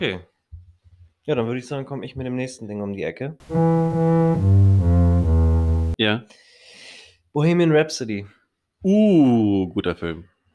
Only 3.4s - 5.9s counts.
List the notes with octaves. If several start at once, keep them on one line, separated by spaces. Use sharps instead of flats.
E3
E3
G2
F2
E2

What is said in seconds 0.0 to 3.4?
Okay. Ja, dann würde ich sagen, komme ich mit dem nächsten Ding um die Ecke.